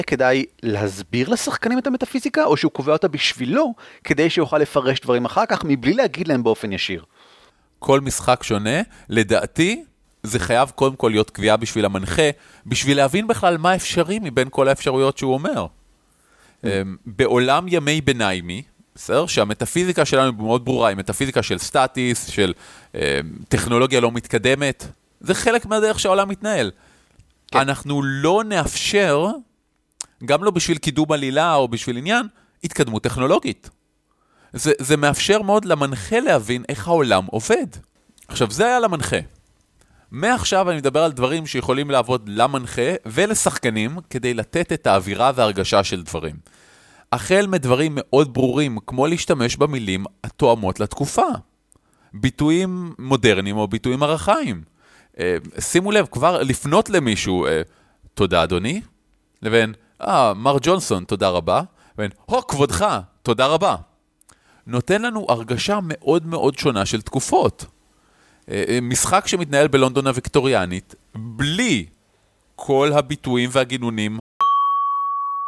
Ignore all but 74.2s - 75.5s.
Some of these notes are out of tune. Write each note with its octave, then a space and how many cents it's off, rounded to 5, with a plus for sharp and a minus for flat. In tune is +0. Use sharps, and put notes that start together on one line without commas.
C#6 +25